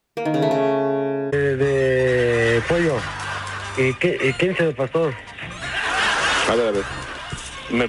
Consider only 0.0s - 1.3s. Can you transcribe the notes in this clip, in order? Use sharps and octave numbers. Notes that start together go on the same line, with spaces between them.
A#3
D#3
C#3
A3
C#3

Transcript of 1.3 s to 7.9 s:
de pollo. Y, qui- y 15 de pastor. A ver, a ver. ¿Me